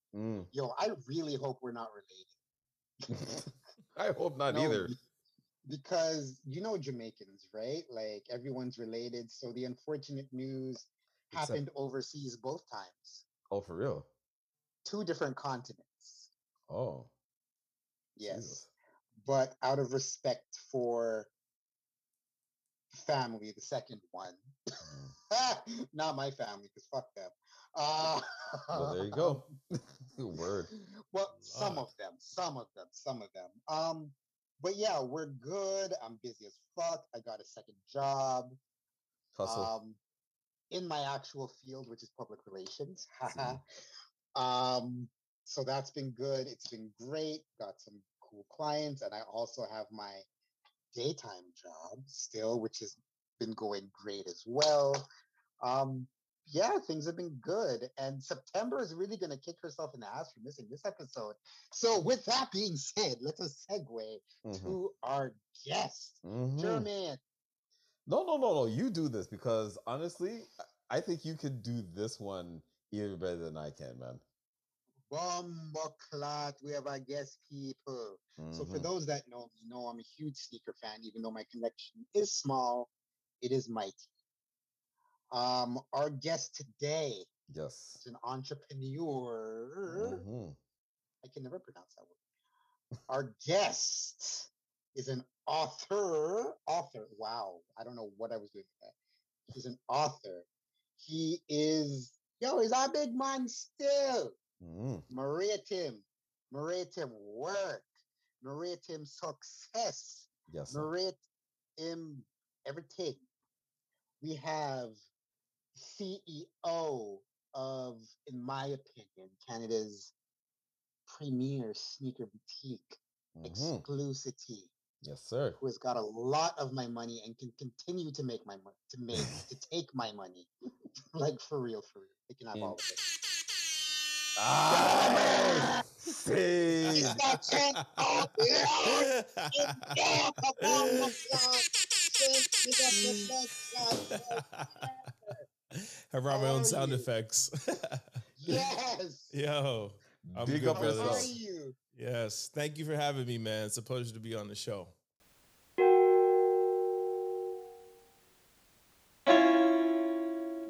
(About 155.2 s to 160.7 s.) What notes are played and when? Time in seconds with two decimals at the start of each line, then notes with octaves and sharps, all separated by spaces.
155.78 F#4 A#4 F#5 G5
159.27 C#4 E4 F4 C#5